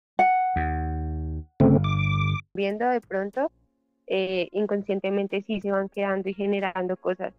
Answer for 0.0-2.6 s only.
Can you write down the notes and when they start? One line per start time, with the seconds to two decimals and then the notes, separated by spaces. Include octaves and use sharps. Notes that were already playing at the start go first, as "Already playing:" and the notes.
0.19 F#5
0.56 D#2
1.60 G1 C#3 A3 C4
1.84 D6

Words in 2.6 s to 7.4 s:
viendo de pronto, eh, inconscientemente sí se van quedando y generando cosas,